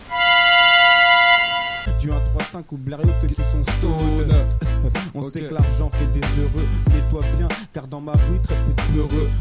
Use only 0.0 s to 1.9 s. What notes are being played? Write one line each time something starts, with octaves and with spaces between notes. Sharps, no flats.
F5 B5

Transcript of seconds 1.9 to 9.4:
Du 1, 3, 5 ou Blériot qui sont stone. On sait que l'argent fait des heureux. Mets-toi bien, car dans ma rue, très peu de peureux.